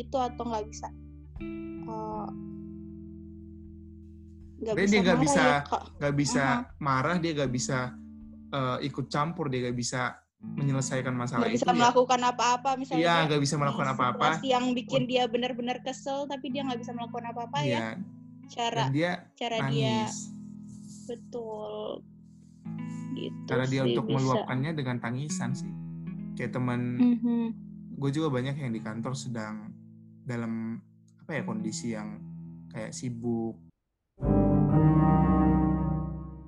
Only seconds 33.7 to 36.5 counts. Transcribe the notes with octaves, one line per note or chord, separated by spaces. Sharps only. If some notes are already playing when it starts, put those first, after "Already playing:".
G#1 D3 G3
C2 F#2 D#3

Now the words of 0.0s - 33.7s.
itu atau nggak bisa uh, nggak bisa dia nggak bisa ya, nggak bisa uh -huh. marah dia nggak bisa uh, ikut campur dia nggak bisa menyelesaikan masalah gak itu bisa ya. melakukan apa-apa misalnya iya nggak bisa melakukan apa-apa. yang bikin dia benar-benar kesel tapi dia nggak bisa melakukan apa-apa ya, ya cara Dan dia cara nangis. dia betul gitu cara dia untuk bisa. meluapkannya dengan tangisan sih kayak teman mm-hmm. gue juga banyak yang di kantor sedang dalam apa ya kondisi yang kayak sibuk